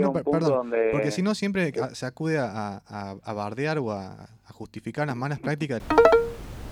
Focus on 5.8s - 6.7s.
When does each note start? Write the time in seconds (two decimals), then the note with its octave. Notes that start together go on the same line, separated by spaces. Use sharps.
5.90 D#4
5.98 A#4
6.05 E5
6.12 A#4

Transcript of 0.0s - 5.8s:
no, perdón, donde... porque si no siempre se acude a, a- a bardear o a, a justificar las malas prácticas de